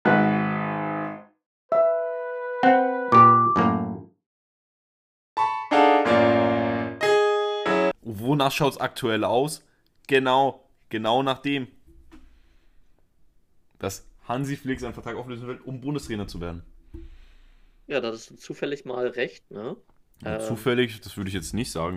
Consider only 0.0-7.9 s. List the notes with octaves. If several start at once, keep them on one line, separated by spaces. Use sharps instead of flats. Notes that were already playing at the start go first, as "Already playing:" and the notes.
G#1 G#2 F#4 B4 F#6
B4 E5
C4 F#5
A#2 G4 D6
F#2 A2 A#3
A5 B5 C#6
D4 D#4 G#4 A4 F5 F#5
A1 F#2 A#3 F4 D5
G#4 D#5
F#3 C#4 E4 G#4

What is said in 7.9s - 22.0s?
Und wonach schaut es aktuell aus? Genau, genau nach dem. Dass Hansi Flick seinen Vertrag auflösen will, um Bundestrainer zu werden. Ja, da hast du zufällig mal recht, ne? Ja, Ähm. Zufällig, das würde ich jetzt nicht sagen.